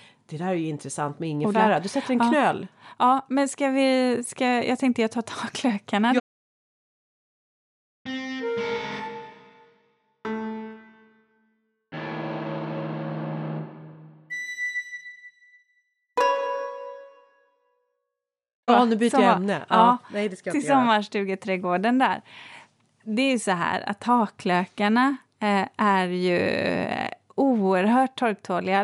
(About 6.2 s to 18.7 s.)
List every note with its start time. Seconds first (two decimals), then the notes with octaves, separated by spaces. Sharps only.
8.06 C4
8.43 A#4
8.57 G#3 A4
8.90 A5
10.25 A3
11.93 D#2 A2
14.31 B6
16.17 B4 C#5